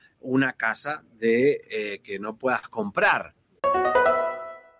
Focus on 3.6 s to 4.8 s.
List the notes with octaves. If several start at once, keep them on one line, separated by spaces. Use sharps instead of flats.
C#5
F#4
D#5
B4
E5